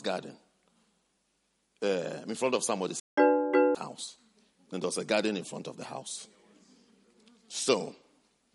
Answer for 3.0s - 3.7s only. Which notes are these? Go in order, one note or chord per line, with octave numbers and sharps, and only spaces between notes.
D4 F#4 B4 D5
D4 F#4 B4